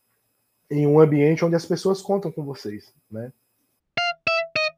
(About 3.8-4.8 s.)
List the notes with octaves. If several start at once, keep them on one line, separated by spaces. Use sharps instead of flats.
F5
E5
D#5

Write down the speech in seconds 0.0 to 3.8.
em um ambiente onde as pessoas contam com vocês, né?